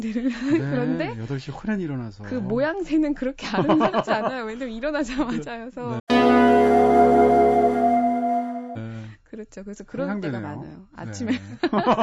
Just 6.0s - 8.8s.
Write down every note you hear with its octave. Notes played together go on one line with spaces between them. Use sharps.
C#2 B3 F5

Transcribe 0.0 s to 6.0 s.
들으면 네. 그런데 8시 호란 일어나서 그 모양새는 그렇게 아름답지 않아요. 왜냐면 일어나자마자여서